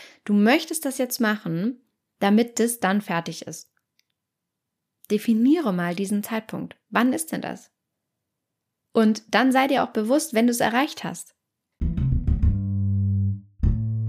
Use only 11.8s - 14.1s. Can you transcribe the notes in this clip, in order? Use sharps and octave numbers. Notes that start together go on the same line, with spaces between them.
E3
C3
B2
A2
G2
A2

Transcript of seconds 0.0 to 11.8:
Du möchtest das jetzt machen, damit das dann fertig ist. Definiere mal diesen Zeitpunkt. Wann ist denn das? Und dann sei dir auch bewusst, wenn du es erreicht hast.